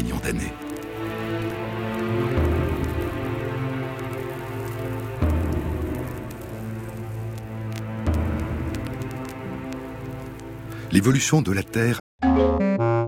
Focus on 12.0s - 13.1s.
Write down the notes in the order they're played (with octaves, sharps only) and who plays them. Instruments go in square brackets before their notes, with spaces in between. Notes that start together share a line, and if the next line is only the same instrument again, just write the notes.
[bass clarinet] D#2 [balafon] C4 F#5 G5
[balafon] G#4 C5
[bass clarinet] G3
A#2